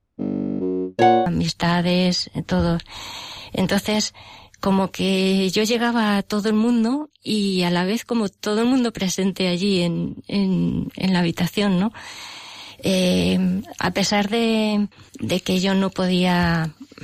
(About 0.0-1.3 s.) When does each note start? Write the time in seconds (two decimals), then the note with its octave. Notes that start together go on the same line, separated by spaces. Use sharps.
0.19 G1
0.60 F#2
0.99 A#2 C#5 F#5